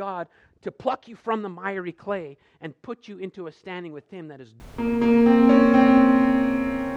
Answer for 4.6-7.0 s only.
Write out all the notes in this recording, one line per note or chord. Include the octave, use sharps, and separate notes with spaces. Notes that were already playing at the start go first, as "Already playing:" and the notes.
A#3
A#3
C4
C#4
C4